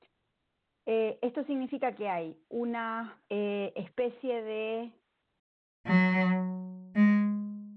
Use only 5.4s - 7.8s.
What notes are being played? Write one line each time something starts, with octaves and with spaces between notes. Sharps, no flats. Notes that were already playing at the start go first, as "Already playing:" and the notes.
F#3
G#3